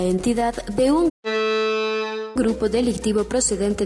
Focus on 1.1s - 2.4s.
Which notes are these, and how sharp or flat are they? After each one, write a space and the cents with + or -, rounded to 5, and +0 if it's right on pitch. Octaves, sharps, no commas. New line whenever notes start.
A3 -15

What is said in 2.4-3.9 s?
grupo delictivo procedente